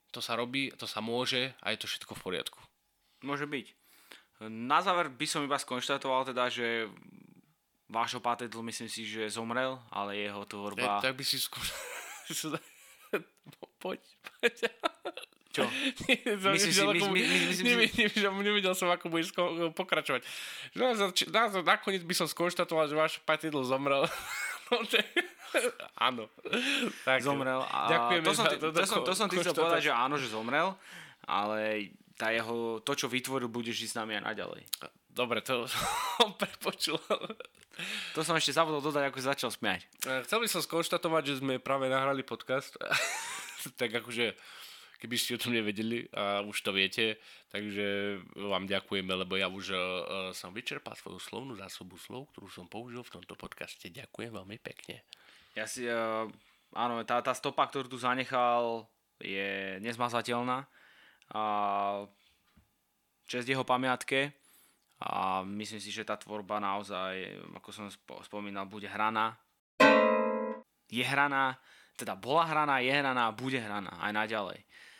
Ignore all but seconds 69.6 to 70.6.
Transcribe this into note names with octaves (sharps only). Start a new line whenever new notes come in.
A3 A#3 C#4 B4 C5 D#5